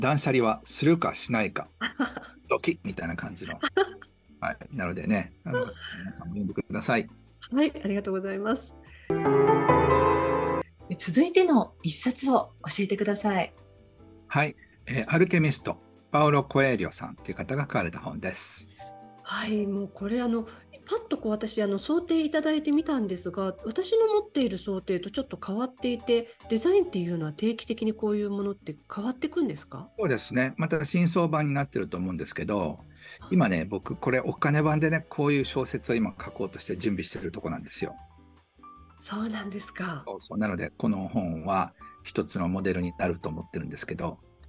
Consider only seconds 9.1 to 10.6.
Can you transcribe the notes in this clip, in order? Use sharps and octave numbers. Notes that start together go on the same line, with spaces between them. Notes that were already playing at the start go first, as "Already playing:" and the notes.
Already playing: E3 G4
C#3 G#4
E3 A4
E2 B4
C5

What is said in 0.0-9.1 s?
断捨離はするかしないか、ドキッみたいな感じの。はい。なのでね、あの皆さんも読んでください。はいありがとうございます